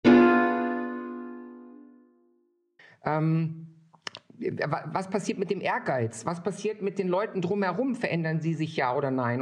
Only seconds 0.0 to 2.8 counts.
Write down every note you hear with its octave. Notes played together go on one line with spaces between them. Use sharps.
B3 D4 F4 G#4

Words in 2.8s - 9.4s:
Ähm, was passiert mit dem Ehrgeiz? Was passiert mit den Leuten drumherum? Verändern sie sich ja oder nein?